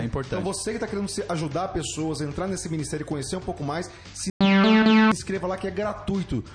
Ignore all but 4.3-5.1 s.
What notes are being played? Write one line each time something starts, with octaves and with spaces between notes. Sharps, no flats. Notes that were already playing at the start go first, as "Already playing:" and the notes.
G3
A3
A3